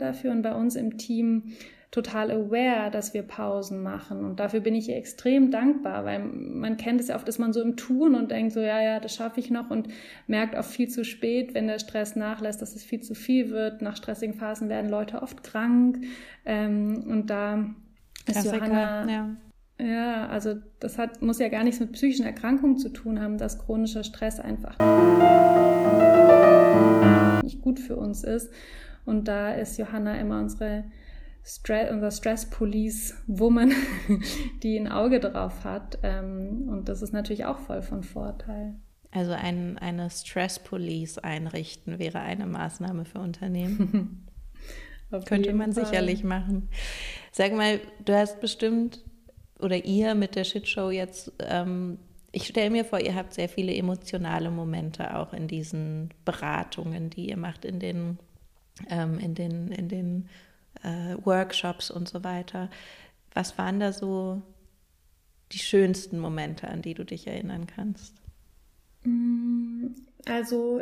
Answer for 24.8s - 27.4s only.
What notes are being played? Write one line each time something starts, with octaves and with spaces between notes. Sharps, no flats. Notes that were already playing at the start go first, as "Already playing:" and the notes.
Already playing: A2 D#5
F3
F5
F3 E5
F3 D#5
A2 D#5
E5
F3 E5
D5
F3 D#5
A2
G#2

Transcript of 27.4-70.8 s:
nicht gut für uns ist. Und da ist Johanna immer unsere Stress, unser Stress Police Woman, die ein Auge drauf hat. Ähm, und das ist natürlich auch voll von Vorteil. Also ein, eine Stress Police einrichten wäre eine Maßnahme für Unternehmen. Könnte man Fall. sicherlich machen. Sag mal, du hast bestimmt oder ihr mit der Shitshow jetzt, ähm, ich stelle mir vor, ihr habt sehr viele emotionale Momente auch in diesen Beratungen, die ihr macht, in den, ähm, in den, in den äh, Workshops und so weiter. Was waren da so die schönsten Momente, an die du dich erinnern kannst? Mm, also